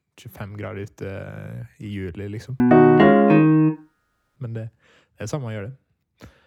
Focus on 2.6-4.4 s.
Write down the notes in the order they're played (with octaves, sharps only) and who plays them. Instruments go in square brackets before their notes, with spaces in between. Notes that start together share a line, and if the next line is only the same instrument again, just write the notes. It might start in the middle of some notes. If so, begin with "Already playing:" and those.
Already playing: [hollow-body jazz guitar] B2
[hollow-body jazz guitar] D#2 [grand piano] D#4 F#4
[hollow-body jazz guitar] G#3 [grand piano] C#4 F4
[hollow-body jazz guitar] D#3